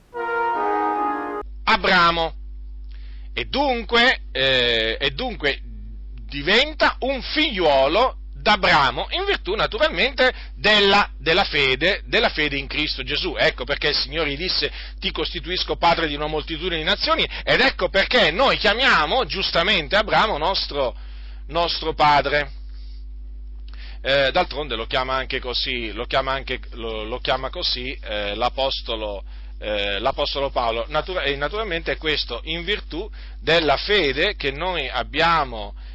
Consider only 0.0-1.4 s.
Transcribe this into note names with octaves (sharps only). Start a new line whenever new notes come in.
B3 F4 A#4
B3 D#4 F#4 G#4
A#3 D4 F4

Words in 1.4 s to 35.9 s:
Abramo. E dunque, eh, e dunque diventa un figliuolo d'Abramo in virtù naturalmente della, della, fede, della fede in Cristo Gesù. Ecco perché il Signore gli disse ti costituisco padre di una moltitudine di nazioni ed ecco perché noi chiamiamo giustamente Abramo nostro, nostro padre. Eh, d'altronde lo chiama anche così, lo chiama, anche, lo, lo chiama così eh, l'Apostolo, eh, l'Apostolo Paolo. Natura- e naturalmente questo in virtù della fede che noi abbiamo